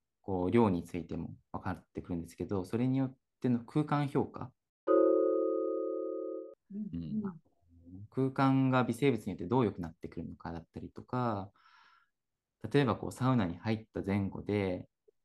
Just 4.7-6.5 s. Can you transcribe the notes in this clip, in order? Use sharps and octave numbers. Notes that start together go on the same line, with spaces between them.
E4 F#4 A4 C5 C#5 D#6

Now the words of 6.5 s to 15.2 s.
うん、空間が微生物によってどう良くなってくるのかだったりとか、例えばこうサウナに入った前後で、